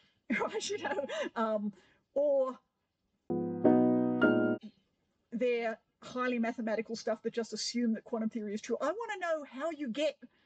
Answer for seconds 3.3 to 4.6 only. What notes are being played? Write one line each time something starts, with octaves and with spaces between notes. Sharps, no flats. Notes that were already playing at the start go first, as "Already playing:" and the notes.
Already playing: G#2 F3 B3
B2 F#3 B3 D#4
A#2 G#3 B3 D#4 F6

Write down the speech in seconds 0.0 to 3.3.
right? You know, um, or